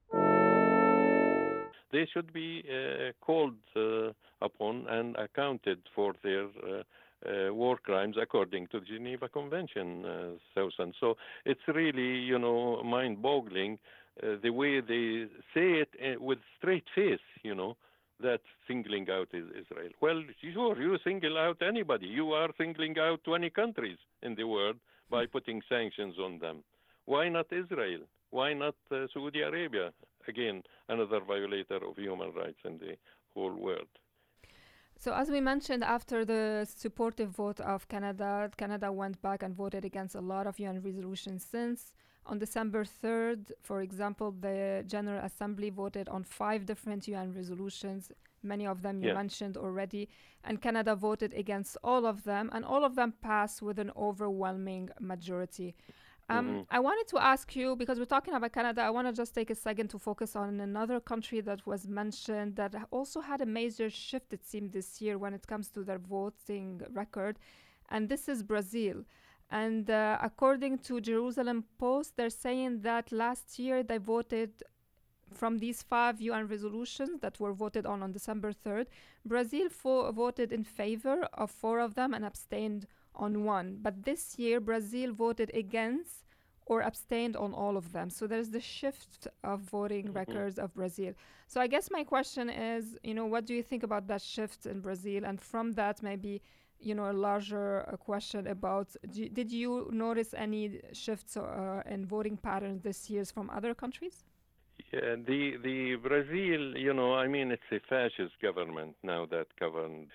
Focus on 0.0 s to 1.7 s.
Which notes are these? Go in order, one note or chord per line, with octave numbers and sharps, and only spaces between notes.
F#1 A4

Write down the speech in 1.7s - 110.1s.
they should be uh, called uh, upon and accounted for their. Uh, war crimes according to the Geneva Convention, uh, Susan. So it's really, you know, mind-boggling uh, the way they say it uh, with straight face, you know, that singling out is Israel. Well, sure, you single out anybody. You are singling out 20 countries in the world by putting sanctions on them. Why not Israel? Why not uh, Saudi Arabia? Again, another violator of human rights in the whole world. So, as we mentioned, after the supportive vote of Canada, Canada went back and voted against a lot of UN resolutions since. On December 3rd, for example, the General Assembly voted on five different UN resolutions, many of them you yeah. mentioned already, and Canada voted against all of them, and all of them passed with an overwhelming majority. Um, mm-hmm. I wanted to ask you because we're talking about Canada. I want to just take a second to focus on another country that was mentioned that also had a major shift, it seemed, this year when it comes to their voting record, and this is Brazil. And uh, according to Jerusalem Post, they're saying that last year they voted from these five UN resolutions that were voted on on December 3rd, Brazil fo- voted in favor of four of them and abstained on one. But this year, Brazil voted against or abstained on all of them. So there's the shift of voting mm-hmm. records of Brazil. So I guess my question is, you know, what do you think about that shift in Brazil? And from that, maybe, you know, a larger uh, question about do, did you notice any shifts uh, in voting patterns this year from other countries? Yeah, the the Brazil, you know, I mean, it's a fascist government now that governed